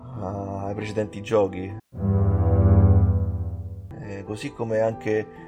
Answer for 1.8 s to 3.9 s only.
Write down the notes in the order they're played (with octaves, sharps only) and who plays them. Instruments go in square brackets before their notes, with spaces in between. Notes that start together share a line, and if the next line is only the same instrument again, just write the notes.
[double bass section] E2 G2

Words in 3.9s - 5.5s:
Eh, così come anche